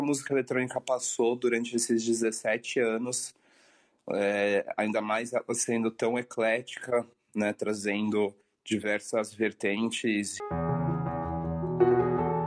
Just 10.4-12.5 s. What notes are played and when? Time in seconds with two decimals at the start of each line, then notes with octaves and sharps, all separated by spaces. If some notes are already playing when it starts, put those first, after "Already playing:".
Already playing: G#4
10.51 E2
10.68 C#3
10.88 E3
11.06 E2
11.25 E2
11.44 E2
11.62 B2
11.80 B2 F#4
11.91 F#4
11.99 E2 G#4
12.18 E2 A4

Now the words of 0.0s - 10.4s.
a música eletrônica passou durante esses 17 anos, é, ainda mais ela sendo tão eclética, né, trazendo diversas vertentes